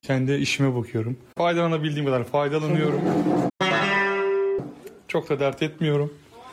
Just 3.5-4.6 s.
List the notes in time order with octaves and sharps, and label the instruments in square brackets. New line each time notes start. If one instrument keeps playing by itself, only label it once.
[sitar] F#3
A2
G3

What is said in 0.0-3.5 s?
Kendi işime bakıyorum. Faydalanabildiğim kadar faydalanıyorum.